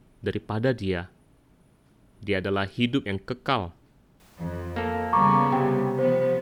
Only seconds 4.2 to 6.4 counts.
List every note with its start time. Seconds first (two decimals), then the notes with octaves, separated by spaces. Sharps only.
4.38 F2
4.76 A#3 A4
5.13 C#3 G3 B3 A#5 C#6 D6
5.52 C3 G5
5.99 F3 B3 C5